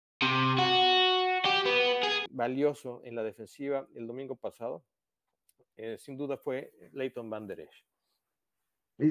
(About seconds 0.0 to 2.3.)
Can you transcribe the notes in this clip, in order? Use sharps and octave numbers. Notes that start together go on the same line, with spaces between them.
C3
F#4
G4
B3
G#4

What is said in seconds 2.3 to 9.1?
valioso en la defensiva el domingo pasado, eh, sin duda fue Leighton Van Der Esch y